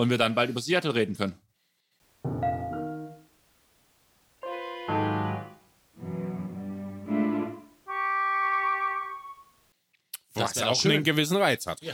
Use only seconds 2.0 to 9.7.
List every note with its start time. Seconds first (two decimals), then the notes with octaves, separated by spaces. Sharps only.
2.25 F1 A#1
2.43 F5
2.71 D#3 F6
4.43 F4 B4 C5
4.89 G#2 D#3 F#3 G#3 D#4 G4 A4
5.96 F#2 B2 E3
6.50 G2 G3
7.05 A2 G#3 A3 D4 E4 F4
7.88 G4 C#6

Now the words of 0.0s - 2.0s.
und wir dann bald über Seattle reden können.